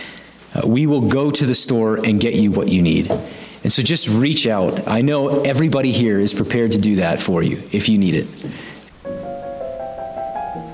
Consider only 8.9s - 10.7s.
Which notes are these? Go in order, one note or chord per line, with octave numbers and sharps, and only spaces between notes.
G1 G2 F3 C#5
C#5 F5
C#5 F5
C5 E5
E5 G5
E5 G5
E5 G5
F5 G#5
E3 A#3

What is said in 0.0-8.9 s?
Uh, we will go to the store and get you what you need. And so just reach out. I know everybody here is prepared to do that for you if you need it.